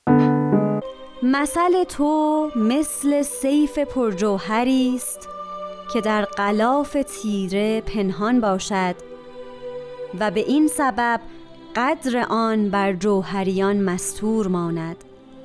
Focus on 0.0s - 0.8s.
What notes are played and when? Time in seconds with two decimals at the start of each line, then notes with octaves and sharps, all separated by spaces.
0.07 D3 B3
0.52 G#3